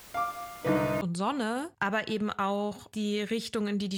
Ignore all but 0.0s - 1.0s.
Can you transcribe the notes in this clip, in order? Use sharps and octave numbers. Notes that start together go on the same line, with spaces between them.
F5 D6
C2 D3 D#4 B4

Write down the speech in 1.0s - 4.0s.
und Sonne, aber eben auch die Richtungen, die die